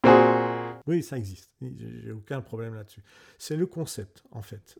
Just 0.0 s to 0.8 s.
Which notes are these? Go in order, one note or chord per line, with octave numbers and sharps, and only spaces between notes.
A#2 C4 F#4 G#4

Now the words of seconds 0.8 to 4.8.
Oui, ça existe. J'ai aucun problème là-dessus. C'est le concept, en fait.